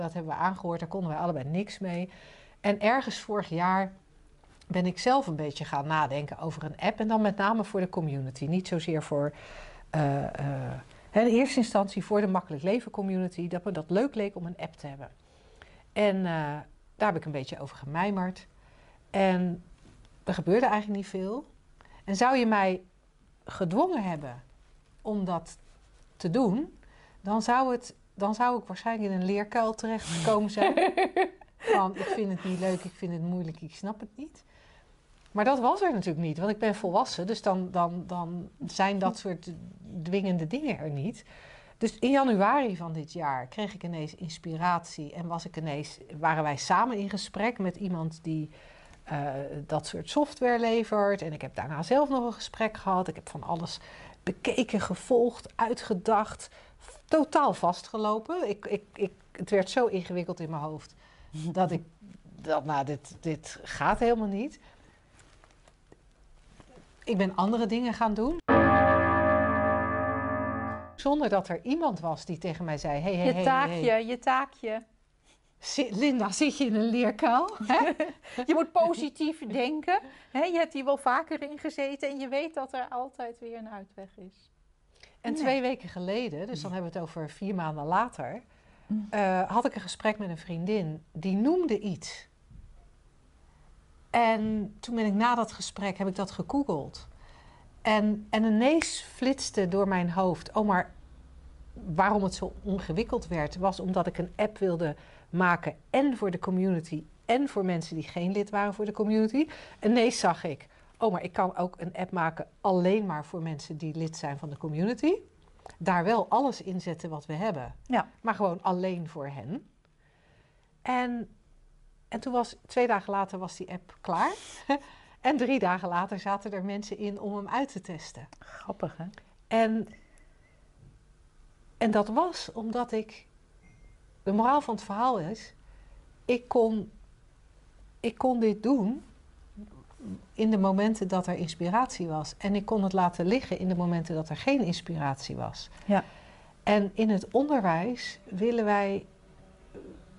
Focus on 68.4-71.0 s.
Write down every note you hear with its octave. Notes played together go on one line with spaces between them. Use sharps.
A1 F2